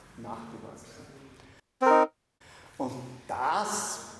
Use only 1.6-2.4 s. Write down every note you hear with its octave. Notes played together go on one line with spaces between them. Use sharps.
C4 D#4 A#4